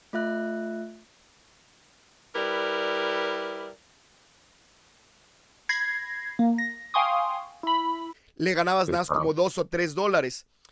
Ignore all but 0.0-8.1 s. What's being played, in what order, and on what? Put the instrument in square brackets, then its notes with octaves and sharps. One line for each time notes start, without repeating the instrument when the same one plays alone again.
[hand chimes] A3 F4 E5 F#6
[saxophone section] G3 E4 G4 A#4 B4 D5
[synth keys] B5 G#6 A#6 C7
A#3
A#6
F5 G5 G#5 C6 C#6 D#6
E4 B5